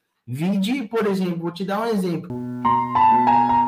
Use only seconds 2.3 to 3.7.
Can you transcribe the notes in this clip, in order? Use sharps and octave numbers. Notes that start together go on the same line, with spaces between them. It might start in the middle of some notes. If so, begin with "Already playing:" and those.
Already playing: B2
B2 A#5 C6
A5 B5
B2
G#5 A#5
A#5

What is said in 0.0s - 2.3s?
Vide, por exemplo, vou te dar um exemplo.